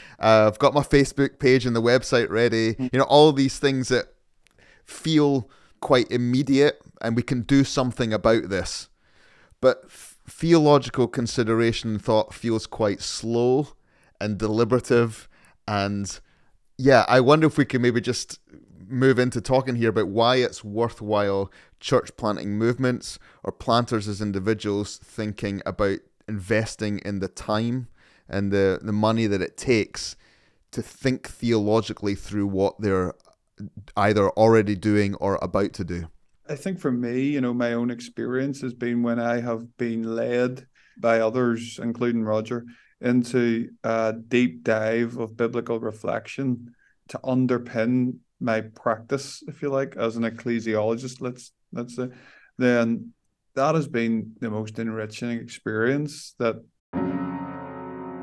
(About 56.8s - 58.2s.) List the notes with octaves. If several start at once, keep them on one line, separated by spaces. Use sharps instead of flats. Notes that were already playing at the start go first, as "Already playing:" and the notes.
F2 C#3 F#3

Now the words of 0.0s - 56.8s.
Uh, I've got my Facebook page and the website ready. You know, all these things that feel quite immediate, and we can do something about this. But f- theological consideration and thought feels quite slow and deliberative. And yeah, I wonder if we can maybe just move into talking here about why it's worthwhile church planting movements or planters as individuals thinking about investing in the time and the, the money that it takes to think theologically through what they're either already doing or about to do. I think for me, you know, my own experience has been when I have been led by others, including Roger, into a deep dive of biblical reflection to underpin my practice, if you like, as an ecclesiologist, let's let's say, then that has been the most enriching experience that